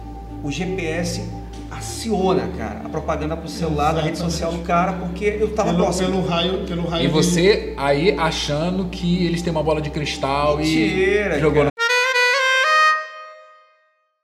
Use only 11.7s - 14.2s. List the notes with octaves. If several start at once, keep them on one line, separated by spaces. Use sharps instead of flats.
A#4
B4
C5
B4
C#5
C5
D#5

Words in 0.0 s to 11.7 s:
o GPS aciona, cara, a propaganda pro celular Exatamente. da rede social do cara, porque eu tava pelo, pelo raio, pelo raio. E você aí achando que eles têm uma bola de cristal Mentira, e jogou cara.